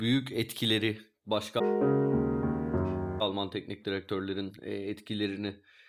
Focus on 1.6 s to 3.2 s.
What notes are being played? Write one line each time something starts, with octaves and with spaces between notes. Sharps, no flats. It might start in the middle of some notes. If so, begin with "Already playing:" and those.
Already playing: G#3 F#4 A#4
C#3
D#2
D#2
F#2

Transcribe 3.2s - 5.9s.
Alman teknik direktörlerin e, etkilerini